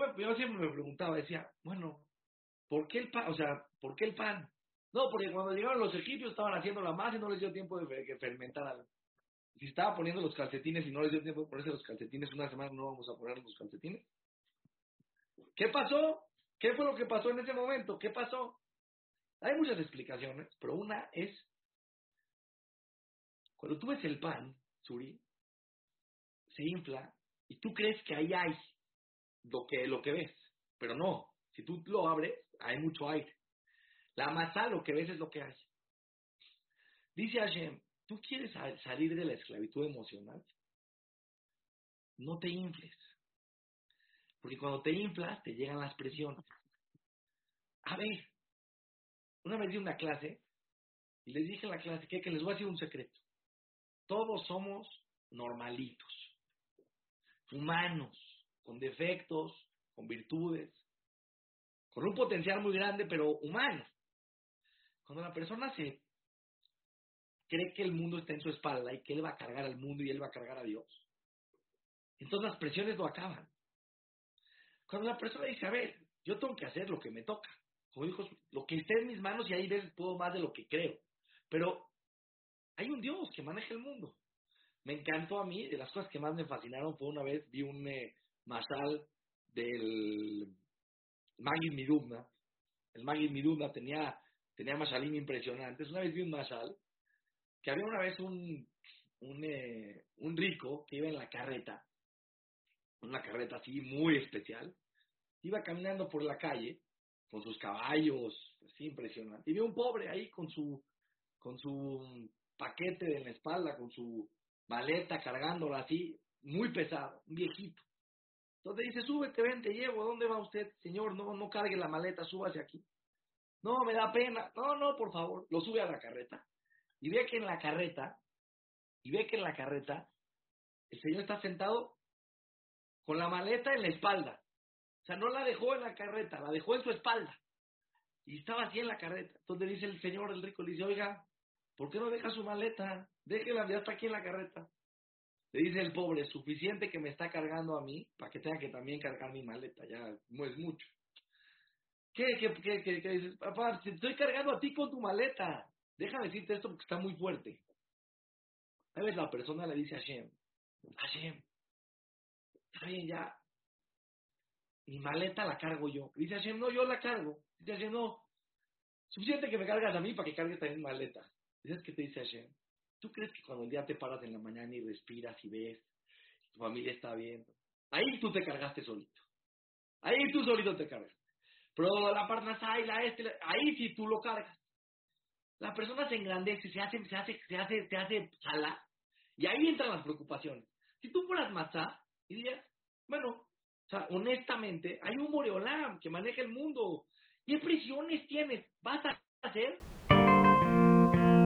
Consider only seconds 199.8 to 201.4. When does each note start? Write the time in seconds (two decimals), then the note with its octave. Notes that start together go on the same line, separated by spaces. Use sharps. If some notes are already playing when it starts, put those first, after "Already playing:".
200.11 D3 G3 A#3 D5
200.27 C5
200.44 C5
200.62 F3 A#3
201.14 F3 A#3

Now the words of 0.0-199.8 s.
me, yo siempre me preguntaba, decía, bueno, ¿por qué el pan? O sea, ¿por qué el pan? No, porque cuando llegaron los egipcios estaban haciendo la masa y no les dio tiempo de que fermentar algo. Si estaba poniendo los calcetines y no les dio tiempo de ponerse los calcetines una semana, no vamos a poner los calcetines. ¿Qué pasó? ¿Qué fue lo que pasó en ese momento? ¿Qué pasó? Hay muchas explicaciones, pero una es, cuando tú ves el pan, Suri, se infla y tú crees que ahí hay lo que, lo que ves, pero no. Si tú lo abres, hay mucho aire. La masa lo que ves es lo que hay. Dice Hashem, ¿tú quieres salir de la esclavitud emocional? No te infles. Porque cuando te inflas, te llegan las presiones. A ver, una vez di una clase y les dije en la clase que, que les voy a decir un secreto. Todos somos normalitos, humanos, con defectos, con virtudes, con un potencial muy grande, pero humanos. Cuando la persona se cree que el mundo está en su espalda y que él va a cargar al mundo y él va a cargar a Dios, entonces las presiones lo acaban. Cuando la persona dice, a ver, yo tengo que hacer lo que me toca, como dijo, lo que esté en mis manos y ahí ves todo más de lo que creo, pero hay un Dios que maneja el mundo. Me encantó a mí, de las cosas que más me fascinaron fue una vez vi un eh, masal del Magid Midubna. El Magid Midubna tenía tenía masalim impresionantes. Una vez vi un masal que había una vez un, un, eh, un rico que iba en la carreta, una carreta así muy especial, iba caminando por la calle con sus caballos, así impresionante, y vio un pobre ahí con su, con su paquete en la espalda, con su maleta cargándola así, muy pesado, un viejito. Entonces dice, súbete, ven, te llevo, ¿dónde va usted? Señor, no, no cargue la maleta, súbase aquí. No, me da pena. No, no, por favor. Lo sube a la carreta. Y ve que en la carreta, y ve que en la carreta, el señor está sentado con la maleta en la espalda. O sea, no la dejó en la carreta, la dejó en su espalda. Y estaba así en la carreta. Entonces dice el señor, el rico, le dice, oiga, ¿por qué no deja su maleta? Déjela, ya está aquí en la carreta. Le dice el pobre, suficiente que me está cargando a mí para que tenga que también cargar mi maleta, ya no es mucho. ¿Qué, qué, qué, qué, qué dices? Papá, te estoy cargando a ti con tu maleta. Déjame decirte esto porque está muy fuerte. A veces la persona le dice a Hashem, Hashem, está bien ya, mi maleta la cargo yo. Dice Hashem, no, yo la cargo. Dice Hashem, no, suficiente que me cargas a mí para que cargue también maleta. Dices que te dice Hashem, ¿tú crees que cuando el día te paras en la mañana y respiras y ves, tu familia está viendo, ahí tú te cargaste solito. Ahí tú solito te cargas. Pero la parnasá y la este, ahí sí tú lo cargas. La persona se engrandece, se hace, se hace, se hace, se hace sala, y ahí entran las preocupaciones. Si tú fueras matzá y dirías, bueno, o sea, honestamente, hay un Moreolam que maneja el mundo. ¿Qué prisiones tienes? Vas a hacer